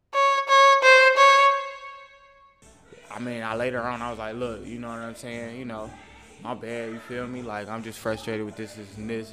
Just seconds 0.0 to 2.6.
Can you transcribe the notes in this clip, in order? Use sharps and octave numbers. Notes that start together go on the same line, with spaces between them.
C#5
C#5
C5
C#5